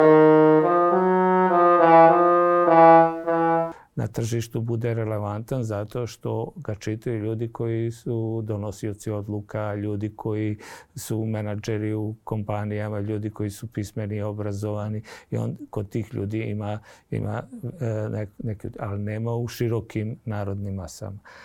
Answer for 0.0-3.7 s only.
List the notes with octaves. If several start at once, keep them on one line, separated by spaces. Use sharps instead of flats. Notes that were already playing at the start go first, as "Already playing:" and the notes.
Already playing: D#3
F3
F#3
F3
E3
F3
E3
E3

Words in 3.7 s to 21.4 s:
na tržištu bude relevantan zato što ga čitaju ljudi koji su donosioci odluka, ljudi koji su menadžeri u kompanijama, ljudi koji su pismeni i obrazovani i on kod tih ljudi ima, ima e, nek, neki, ali nema u širokim narodnim masama